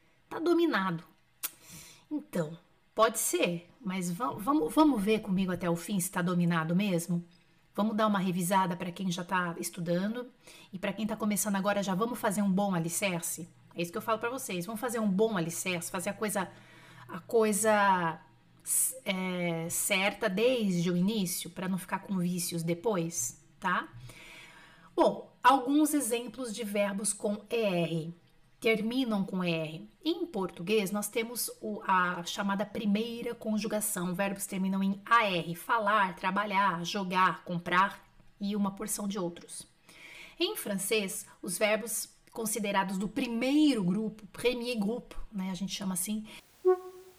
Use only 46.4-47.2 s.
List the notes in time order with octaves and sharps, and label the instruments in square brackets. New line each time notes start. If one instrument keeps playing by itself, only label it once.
[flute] F#4